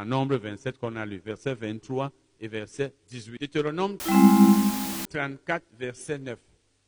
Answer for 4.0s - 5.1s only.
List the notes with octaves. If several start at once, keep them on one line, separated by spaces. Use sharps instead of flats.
G3 G#3 C4 E4